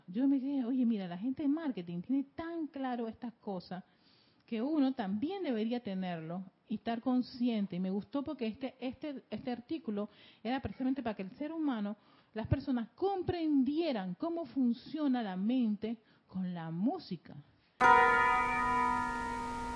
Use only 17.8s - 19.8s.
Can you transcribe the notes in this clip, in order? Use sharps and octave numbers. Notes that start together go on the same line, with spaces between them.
B3 A#4